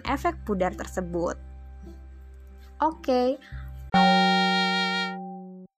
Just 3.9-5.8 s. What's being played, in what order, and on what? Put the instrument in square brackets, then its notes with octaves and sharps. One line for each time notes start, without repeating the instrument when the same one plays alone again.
[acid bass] F#3 [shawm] A#4 [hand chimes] G5